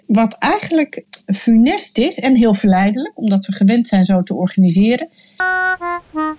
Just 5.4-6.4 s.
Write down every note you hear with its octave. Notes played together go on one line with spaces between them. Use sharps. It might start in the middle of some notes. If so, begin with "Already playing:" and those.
Already playing: F#4
F4
D#4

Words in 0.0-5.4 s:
Wat eigenlijk funest is en heel verleidelijk, omdat we gewend zijn zo te organiseren,